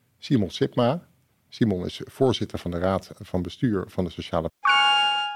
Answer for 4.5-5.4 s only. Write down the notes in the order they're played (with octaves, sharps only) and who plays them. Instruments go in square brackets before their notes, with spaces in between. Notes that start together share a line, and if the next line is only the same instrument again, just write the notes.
[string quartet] G#5 F6 [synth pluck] C#6 F#6 C#7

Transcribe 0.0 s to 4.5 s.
Simon Sipma. Simon is voorzitter van de Raad van Bestuur van de Sociale